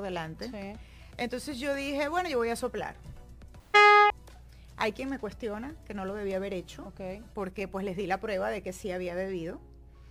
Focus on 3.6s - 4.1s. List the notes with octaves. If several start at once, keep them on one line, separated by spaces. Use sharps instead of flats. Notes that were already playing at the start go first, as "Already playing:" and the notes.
G#4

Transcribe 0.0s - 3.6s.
delante. Sí. Entonces yo dije, bueno, yo voy a soplar.